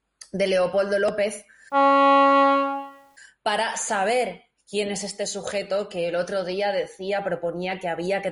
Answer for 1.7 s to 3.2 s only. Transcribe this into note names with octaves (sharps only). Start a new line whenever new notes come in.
C#4